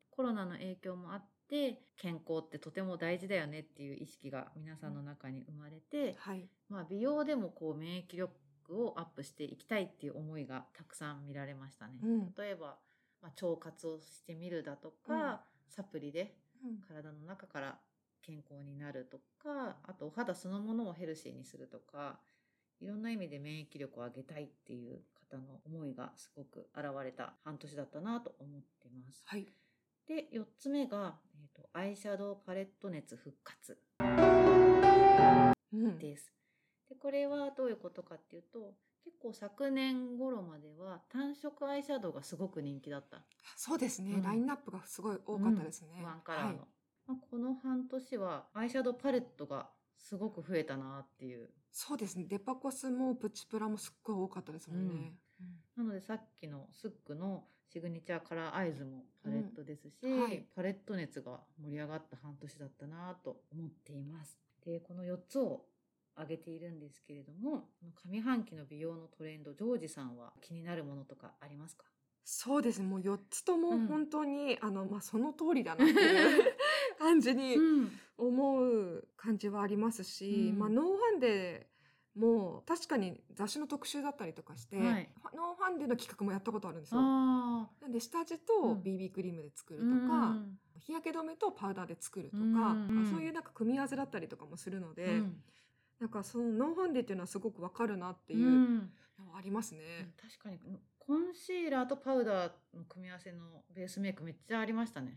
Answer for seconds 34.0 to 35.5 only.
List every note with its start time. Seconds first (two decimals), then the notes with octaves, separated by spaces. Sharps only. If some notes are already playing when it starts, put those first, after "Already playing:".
Already playing: C2 B2 G3
34.18 E4
34.22 F#4
34.46 F#4
34.83 G4
35.17 E1 G4
35.20 E2 B2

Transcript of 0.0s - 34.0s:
コロナの影響もあって、健康ってとても大事だよねっていう意識が皆さんの中に生まれて、うん。はい。まあ、美容でもこう免疫力をアップしていきたいっていう思いがたくさん見られましたね。うん例えば、まあ、腸活をしてみるだとか、サプリでうん体の中から健康になるとか、あとお肌そのものをヘルシーにするとか、いろんな意味で免疫力を上げたいっていう方の思いがすごく現れた半年だったなと思っています。はい。で、4つ目が、えーとアイシャドウパレット熱復活。